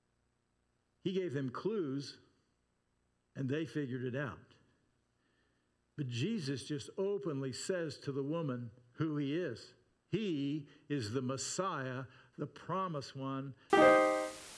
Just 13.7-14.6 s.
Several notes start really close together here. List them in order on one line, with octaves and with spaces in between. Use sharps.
G4 D#4 C5